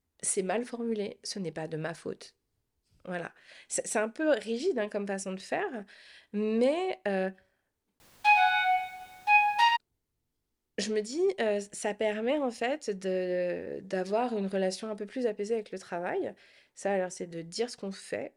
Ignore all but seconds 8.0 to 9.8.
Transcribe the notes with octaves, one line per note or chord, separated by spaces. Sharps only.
G#5
F#5
G#5
A#5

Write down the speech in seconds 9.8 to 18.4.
je me dis, ça permet en fait d'avoir une relation un peu plus apaisée avec le travail. Ça, alors, c'est de dire ce qu'on fait